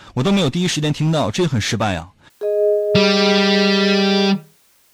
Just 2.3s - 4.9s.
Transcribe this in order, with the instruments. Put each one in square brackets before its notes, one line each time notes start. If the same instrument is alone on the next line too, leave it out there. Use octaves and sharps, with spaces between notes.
[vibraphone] G#4 D#5
[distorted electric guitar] G3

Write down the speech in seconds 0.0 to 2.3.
我都没有第一时间听到，这很失败呀！